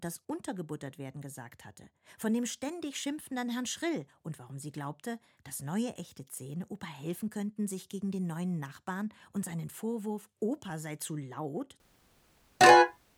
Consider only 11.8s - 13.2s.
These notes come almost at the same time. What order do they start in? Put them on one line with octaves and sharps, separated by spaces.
F#4 F4 B4 G#5